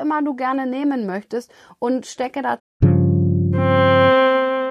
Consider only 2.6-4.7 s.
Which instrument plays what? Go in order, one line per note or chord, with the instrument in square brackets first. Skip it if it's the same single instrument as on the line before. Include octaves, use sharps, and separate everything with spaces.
[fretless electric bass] G2 C#3 F3
[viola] C4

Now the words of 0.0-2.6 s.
immer du gerne nehmen möchtest und stecke da